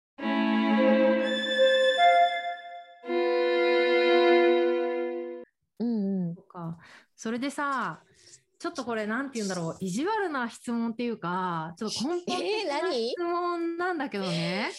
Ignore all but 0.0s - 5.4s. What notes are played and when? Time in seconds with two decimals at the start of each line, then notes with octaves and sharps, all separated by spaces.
0.20 A3 C#4 E4
0.77 C5
1.22 A6
1.58 C5
1.97 F5
3.07 B3 F4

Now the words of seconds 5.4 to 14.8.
うんうん。うん、そか。それでさ、ちょっとこれなんて言うんだろう、意地悪な質問っていうか、ちょっと根本的な質問なんだけどね。